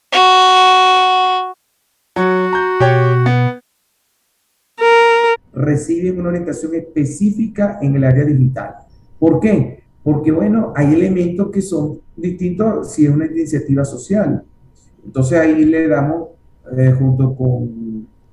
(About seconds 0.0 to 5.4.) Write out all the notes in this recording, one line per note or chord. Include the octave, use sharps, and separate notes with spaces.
F#4
F#3 F#4
A#5 G6
B2 G4 C#5 G5
B3
A#4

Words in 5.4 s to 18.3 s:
reciben una orientación específica en el área digital. ¿Por qué? Porque, bueno, hay elementos que son distintos si es una iniciativa social. Entonces ahí le damos, eh, junto con